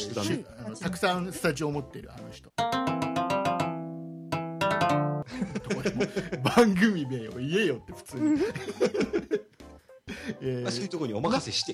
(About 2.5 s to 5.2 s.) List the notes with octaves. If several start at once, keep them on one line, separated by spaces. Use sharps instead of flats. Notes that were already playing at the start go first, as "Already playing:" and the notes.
A#3
C4
E3
E3
F3
G3
F3
E3
E3
G3
A3
F3
D3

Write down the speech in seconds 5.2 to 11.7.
のところも番組名を言えよって普通に、えーまあそういうところにお任せして。